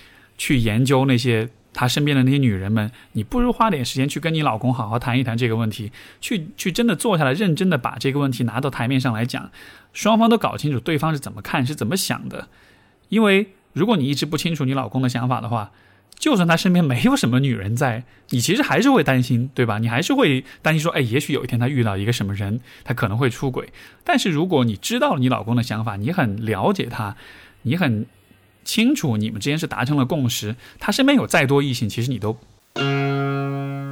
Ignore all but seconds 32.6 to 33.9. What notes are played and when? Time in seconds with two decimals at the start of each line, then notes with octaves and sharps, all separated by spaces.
32.76 C#3 F5 F#5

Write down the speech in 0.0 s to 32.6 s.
去研究那些他身边的那些女人们，你不如花点时间去跟你老公好好谈一谈这个问题，去去真的坐下来，认真的把这个问题拿到台面上来讲，双方都搞清楚对方是怎么看，是怎么想的。因为如果你一直不清楚你老公的想法的话，就算他身边没有什么女人在，你其实还是会担心，对吧？你还是会担心说，哎，也许有一天他遇到一个什么人，他可能会出轨。但是如果你知道你老公的想法，你很了解他，你很清楚你们之间是达成了共识，他身边有再多异性，其实你都